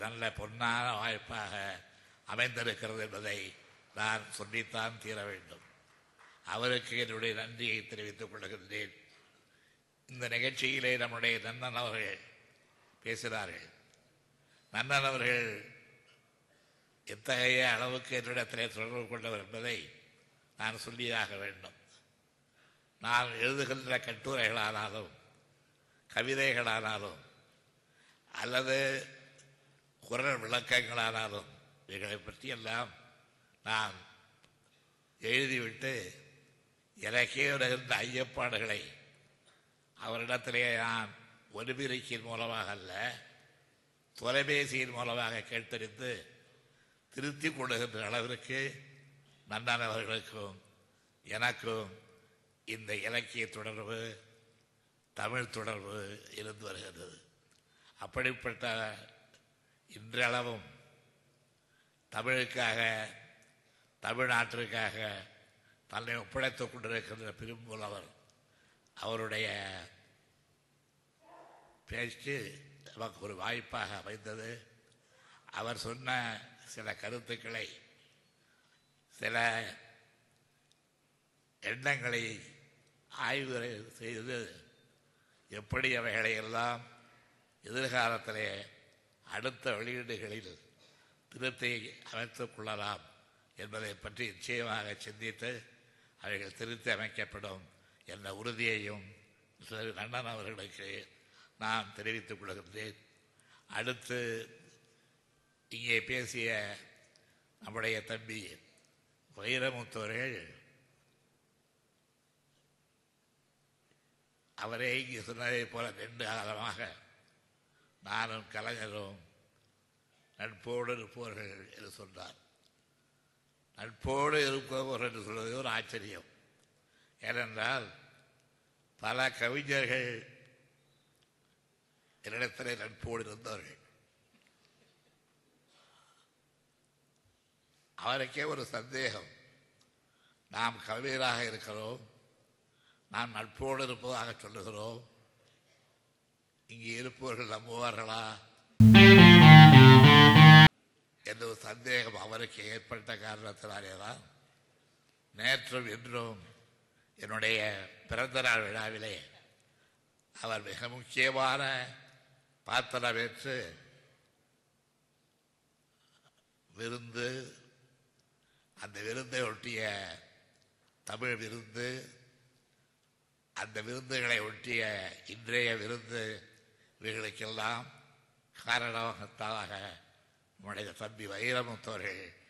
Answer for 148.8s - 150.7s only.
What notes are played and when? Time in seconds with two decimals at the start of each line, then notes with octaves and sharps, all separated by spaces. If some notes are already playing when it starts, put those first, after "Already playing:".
Already playing: A2 A3
148.95 G3
149.18 F3
149.42 D#3
149.73 C3
150.04 D3
150.36 D#3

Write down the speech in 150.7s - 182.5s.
என்ற ஒரு சந்தேகம் அவருக்கு ஏற்பட்ட காரணத்தினாலே தான் நேற்றும் என்றும் என்னுடைய பிறந்த நாள் விழாவிலே அவர் மிக முக்கியமான பாத்திரம் ஏற்று விருந்து அந்த விருந்தை ஒட்டிய தமிழ் விருந்து அந்த விருந்துகளை ஒட்டிய இன்றைய விருந்து இவைகளுக்கெல்லாம் காரணமாக நம்முடைய தம்பி வைரமுத்தவர்கள்